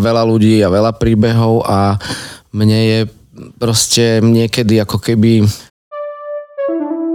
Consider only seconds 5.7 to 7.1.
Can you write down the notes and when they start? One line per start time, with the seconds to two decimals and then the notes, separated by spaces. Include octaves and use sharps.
5.91 D5
6.57 C#5
6.69 E4
6.80 D4
6.90 E4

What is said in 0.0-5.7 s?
veľa ľudí a veľa príbehov a mne je proste niekedy ako keby...